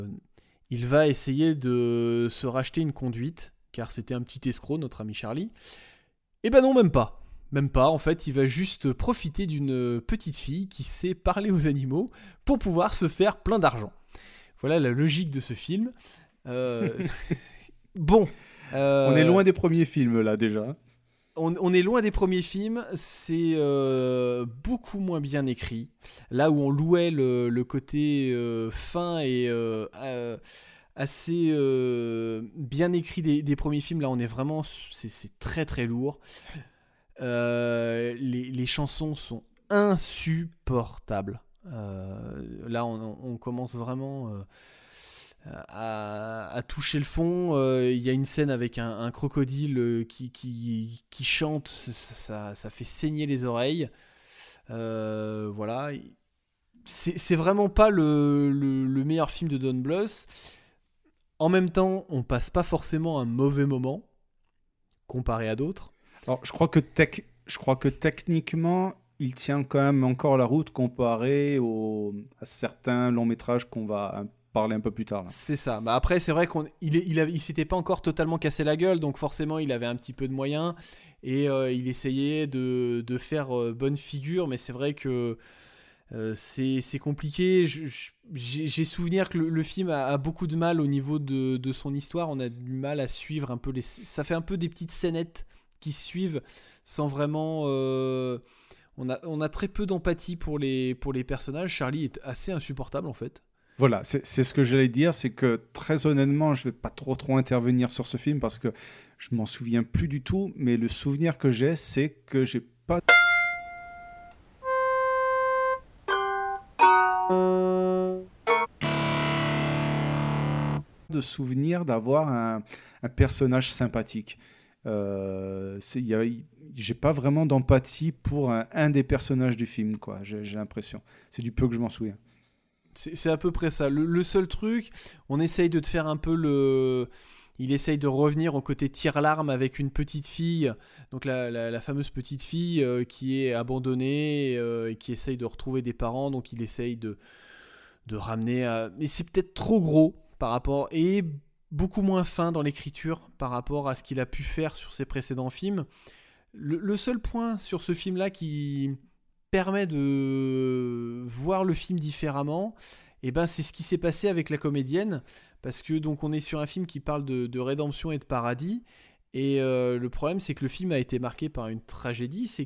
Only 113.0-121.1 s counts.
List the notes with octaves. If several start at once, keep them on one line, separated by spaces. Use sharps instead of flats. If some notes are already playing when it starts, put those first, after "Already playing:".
F5
C5
G4 C6 F#6
F#4 A#5 D#6
F#3
A3 A#4 C#6
D2 E4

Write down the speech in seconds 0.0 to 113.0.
il va essayer de se racheter une conduite, car c'était un petit escroc, notre ami Charlie. Et ben non, même pas. Même pas, en fait, il va juste profiter d'une petite fille qui sait parler aux animaux pour pouvoir se faire plein d'argent. Voilà la logique de ce film. Euh, bon. euh, On est loin des premiers films, là, déjà. on, on est loin des premiers films, c'est euh, beaucoup moins bien écrit. Là où on louait le, le côté euh, fin et euh, euh, assez euh, bien écrit des, des premiers films, là on est vraiment, c'est très très lourd. Euh, les, chansons sont insupportables. Euh, là on, commence vraiment euh, à, toucher le fond. Il y a une scène avec un, crocodile qui, chante, ça, fait saigner les oreilles. Voilà. C'est vraiment pas le, le- le meilleur film de Don Bluth. En même temps, on passe pas forcément un mauvais moment comparé à d'autres. Alors, je crois que, je crois que techniquement, il tient quand même encore la route comparé au- à certains longs métrages qu'on va parler un peu plus tard. C'est ça. Bah après, c'est vrai qu'on il, il, s'était pas encore totalement cassé la gueule, donc forcément, il avait un petit peu de moyens et euh, il essayait de, de faire euh, bonne figure. Mais c'est vrai que Euh, c'est compliqué. J'ai souvenir que le, film a, beaucoup de mal au niveau de, son histoire. On a du mal à suivre un peu les. Ça fait un peu des petites scénettes qui suivent sans vraiment. Euh, on, a, on a très peu d'empathie pour les, pour les personnages. Charlie est assez insupportable en fait. Voilà, c'est ce que j'allais dire, c'est que très honnêtement, je vais pas trop trop intervenir sur ce film parce que je m'en souviens plus du tout, mais le souvenir que j'ai, c'est que j'ai pas